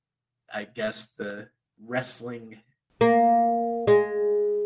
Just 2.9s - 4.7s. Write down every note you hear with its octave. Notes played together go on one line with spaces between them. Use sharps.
A#3
G#3